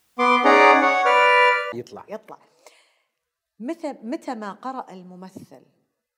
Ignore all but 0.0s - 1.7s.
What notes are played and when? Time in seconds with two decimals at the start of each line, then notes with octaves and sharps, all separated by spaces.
0.19 B3 C6 D6
0.45 C#4 D#4 G#4 D5 F#5 A#5
0.82 C#5 F#5
1.05 B4 D5 F6